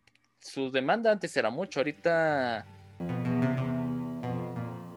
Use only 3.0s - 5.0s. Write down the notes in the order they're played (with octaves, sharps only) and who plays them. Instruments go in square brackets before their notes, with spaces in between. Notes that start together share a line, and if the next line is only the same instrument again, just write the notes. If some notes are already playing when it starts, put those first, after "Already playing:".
Already playing: [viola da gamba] F2
[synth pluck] B2
[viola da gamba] E2 [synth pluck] B2
[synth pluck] C3
[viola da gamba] E2 [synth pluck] C3
[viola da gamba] F2 [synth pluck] B2
[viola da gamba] F2 [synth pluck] A#2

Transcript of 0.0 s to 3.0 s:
su demanda antes era mucho, ahorita